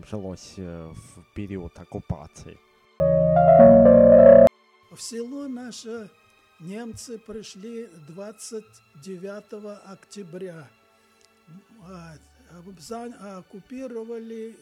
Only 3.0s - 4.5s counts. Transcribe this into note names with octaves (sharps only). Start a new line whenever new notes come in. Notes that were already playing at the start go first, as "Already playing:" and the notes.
Already playing: D#2 C#3 E3 C#5 D#5
F5
E5
C2 B2 F#3 A#3 C#5 D#5
C5 D5
D#5
E5
C#5 D#5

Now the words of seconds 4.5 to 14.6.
В село наше немцы пришли 29 октября. А, оккупировали